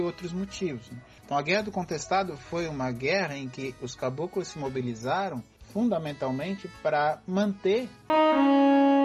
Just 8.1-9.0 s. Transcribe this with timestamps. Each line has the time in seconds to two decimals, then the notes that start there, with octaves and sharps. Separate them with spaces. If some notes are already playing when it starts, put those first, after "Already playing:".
Already playing: D#4
8.35 C#4